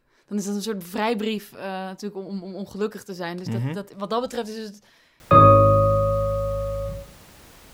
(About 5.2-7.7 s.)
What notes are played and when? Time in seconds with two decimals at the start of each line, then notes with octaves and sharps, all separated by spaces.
5.31 G#1 C#5 D#6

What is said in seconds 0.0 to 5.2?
dan is dat een soort vrijbrief eh, natuurlijk om, om, ongelukkig te zijn. Dus Mhm. dat, dat, wat dat betreft is het,